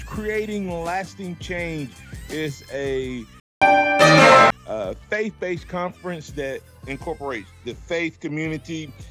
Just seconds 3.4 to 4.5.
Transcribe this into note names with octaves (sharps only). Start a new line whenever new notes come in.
D4 G5
D#2 D5 D#5
A3 C4
F1 D#5 C6